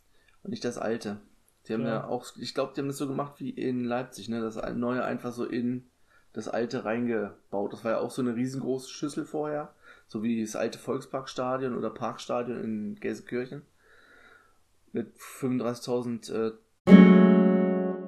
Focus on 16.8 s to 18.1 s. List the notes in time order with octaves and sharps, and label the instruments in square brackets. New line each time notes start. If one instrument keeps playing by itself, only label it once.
[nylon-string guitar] F#3 G#3 A3 C#4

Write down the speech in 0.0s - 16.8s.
Und nicht das alte. Die haben ja, Ja. auch, ich glaube, die haben das so gemacht wie in Leipzig, ne? Das neue einfach so in das alte reingebaut. Das war ja auch so eine riesengroße Schüssel vorher. So wie das alte Volksparkstadion oder Parkstadion in Gelsenkirchen. Mit 35.000 äh,